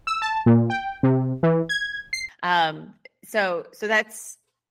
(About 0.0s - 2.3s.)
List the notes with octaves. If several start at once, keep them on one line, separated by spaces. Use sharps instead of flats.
E6
A5
A#2
G5
C3
E3
G#6
C7